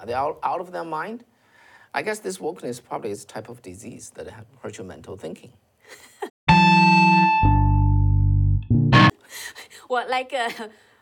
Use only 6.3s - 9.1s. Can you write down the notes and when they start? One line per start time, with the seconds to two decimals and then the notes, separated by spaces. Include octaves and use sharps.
6.49 E3 F#3 A5
7.43 G1 D4
8.70 A#2 D3
8.93 C2 A#2 D#3 F#3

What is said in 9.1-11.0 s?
well, like uh,